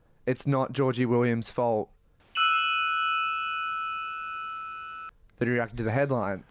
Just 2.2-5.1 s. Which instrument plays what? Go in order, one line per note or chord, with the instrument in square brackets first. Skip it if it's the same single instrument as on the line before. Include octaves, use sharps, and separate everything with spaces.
[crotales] E6 F#6 D#7 E7 F#7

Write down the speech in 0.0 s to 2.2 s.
it's not Georgie Williams' fault